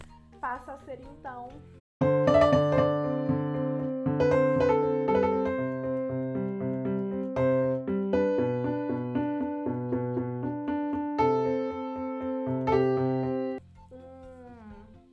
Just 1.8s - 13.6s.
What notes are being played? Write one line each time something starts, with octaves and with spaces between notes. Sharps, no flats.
D3 C5
D3 D5
E5
D5
D3 D5
C5
D3 D5
C4
D3
C4
C4
D3
B4
C4 C5
D3 B4
A4
C4
G3 A4
B4
A4
C4
C5
C3
C4
C3
G3
C3
G3
C4
C3 C5
C4
G3
D4 B4
B2
D4
B2
D4
D4
B2
B2
B2
D4
D4
D4
C3 A4
C4
C4
C4
C4
C3
A4
C3 G4
C3
C4